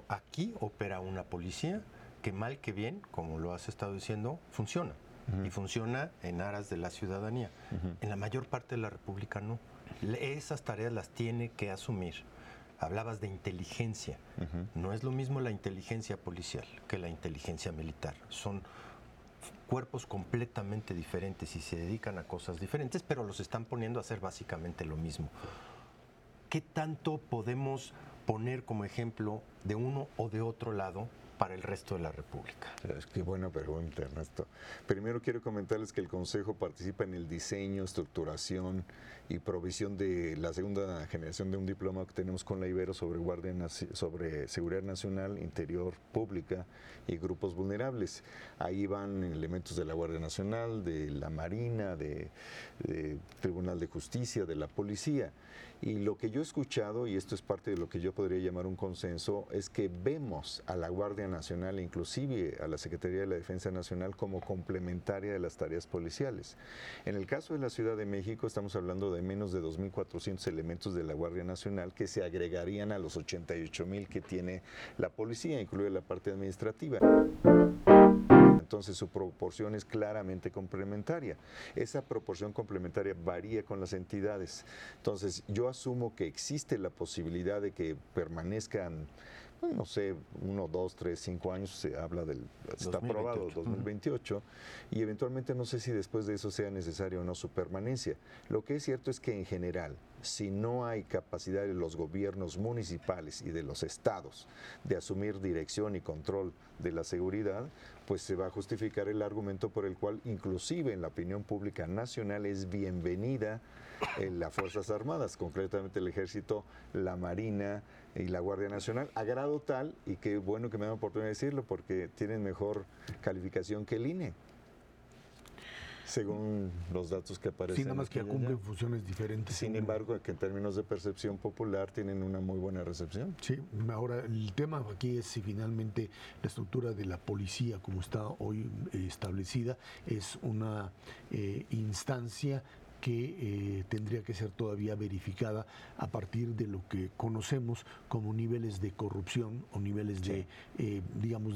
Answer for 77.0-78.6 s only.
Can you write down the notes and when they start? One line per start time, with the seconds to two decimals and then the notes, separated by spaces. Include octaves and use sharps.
77.01 A3 C4 D#4 G4 A#4
77.44 F3 A3 D4
77.87 G3 A#3 D#4 G4
78.30 C3 D#3 G3 A#3 F4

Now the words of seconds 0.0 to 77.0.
Aquí opera una policía que mal que bien, como lo has estado diciendo, funciona. Y funciona en aras de la ciudadanía. En la mayor parte de la República no. Esas tareas las tiene que asumir. Hablabas de inteligencia. No es lo mismo la inteligencia policial que la inteligencia militar. Son cuerpos completamente diferentes y se dedican a cosas diferentes, pero los están poniendo a hacer básicamente lo mismo. ¿Qué tanto podemos poner como ejemplo de uno o de otro lado para el resto de la República? Qué buena pregunta, Ernesto. Primero quiero comentarles que el Consejo participa en el diseño, estructuración y provisión de la segunda generación de un diploma que tenemos con la Ibero sobre, guardia, sobre seguridad nacional, interior, pública y grupos vulnerables. Ahí van elementos de la Guardia Nacional, de la Marina, de, de Tribunal de Justicia, de la Policía. Y lo que yo he escuchado, y esto es parte de lo que yo podría llamar un consenso, es que vemos a la Guardia Nacional, inclusive a la Secretaría de la Defensa Nacional, como complementaria de las tareas policiales. En el caso de la Ciudad de México, estamos hablando de menos de 2.400 elementos de la Guardia Nacional que se agregarían a los 88.000 que tiene la policía, incluida la parte administrativa.